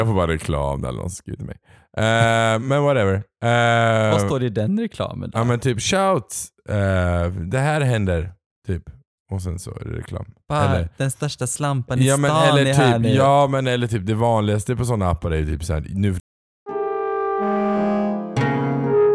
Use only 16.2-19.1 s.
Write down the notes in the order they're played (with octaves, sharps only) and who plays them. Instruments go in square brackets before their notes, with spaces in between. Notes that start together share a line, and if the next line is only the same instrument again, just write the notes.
[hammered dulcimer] E4 A4 [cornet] G4
[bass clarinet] G#3
[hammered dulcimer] F3 D#4 E4
[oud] C#3 A#3 [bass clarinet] B3
[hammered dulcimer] G#4 [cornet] A#4